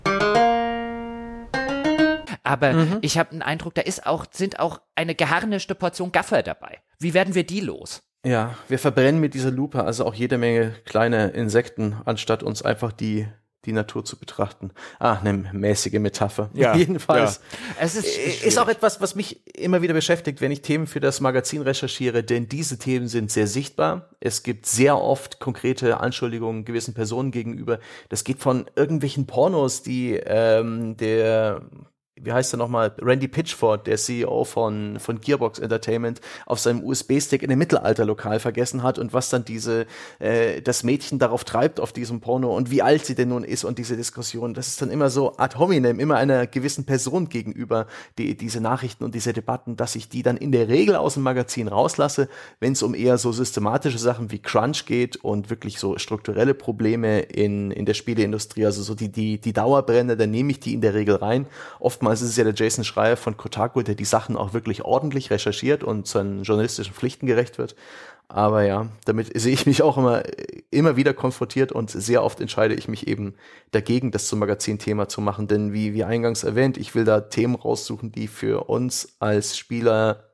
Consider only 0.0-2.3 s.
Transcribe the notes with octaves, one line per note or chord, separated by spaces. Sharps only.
G3
G#3
A#3
C4
C#4
D#4
D#4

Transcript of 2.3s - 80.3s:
Aber mhm. ich habe den Eindruck, da ist auch, sind auch eine geharnischte Portion Gaffer dabei. Wie werden wir die los? Ja, wir verbrennen mit dieser Lupe also auch jede Menge kleine Insekten, anstatt uns einfach die die Natur zu betrachten. Ah, eine mäßige Metapher. Ja, Jedenfalls. Ja. Es ist, äh, ist auch etwas, was mich immer wieder beschäftigt, wenn ich Themen für das Magazin recherchiere, denn diese Themen sind sehr sichtbar. Es gibt sehr oft konkrete Anschuldigungen gewissen Personen gegenüber. Das geht von irgendwelchen Pornos, die ähm, der wie heißt er nochmal, Randy Pitchford, der CEO von, von Gearbox Entertainment, auf seinem USB-Stick in einem Mittelalterlokal vergessen hat und was dann diese, äh, das Mädchen darauf treibt auf diesem Porno und wie alt sie denn nun ist und diese Diskussion. Das ist dann immer so ad hominem, immer einer gewissen Person gegenüber, die, diese Nachrichten und diese Debatten, dass ich die dann in der Regel aus dem Magazin rauslasse, wenn es um eher so systematische Sachen wie Crunch geht und wirklich so strukturelle Probleme in, in der Spieleindustrie, also so die, die, die Dauerbrände, dann nehme ich die in der Regel rein. Oftmals oftmals ist es ja der Jason Schreier von Kotaku, der die Sachen auch wirklich ordentlich recherchiert und seinen journalistischen Pflichten gerecht wird. Aber ja, damit sehe ich mich auch immer, immer wieder konfrontiert und sehr oft entscheide ich mich eben dagegen, das zum Magazin-Thema zu machen. Denn wie, wie eingangs erwähnt, ich will da Themen raussuchen, die für uns als Spieler,